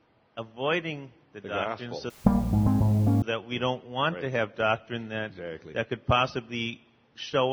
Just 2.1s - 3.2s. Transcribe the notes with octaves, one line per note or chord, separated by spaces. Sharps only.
A#1 G3 A#3
G#2
G#3 C4
G#2
A#3 C#4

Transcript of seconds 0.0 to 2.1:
avoiding the, the doctrine, gospel.